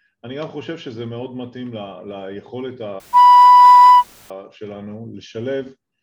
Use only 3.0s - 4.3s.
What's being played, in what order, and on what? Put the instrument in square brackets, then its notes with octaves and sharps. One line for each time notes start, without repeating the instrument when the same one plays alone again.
[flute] B5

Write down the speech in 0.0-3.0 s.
אני גם חושב שזה מאוד מתאים ל, ליכולת